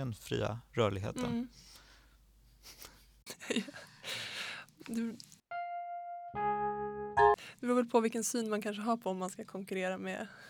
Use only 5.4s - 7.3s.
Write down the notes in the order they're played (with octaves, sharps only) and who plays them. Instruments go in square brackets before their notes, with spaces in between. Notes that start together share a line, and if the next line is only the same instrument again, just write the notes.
[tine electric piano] F5
C#2 G#4 G#5
[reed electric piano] C2 A#5 G#6 [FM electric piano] G#4 G#5 [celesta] F5 C6 A6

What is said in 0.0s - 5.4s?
den fria rörligheten. Mm. Det,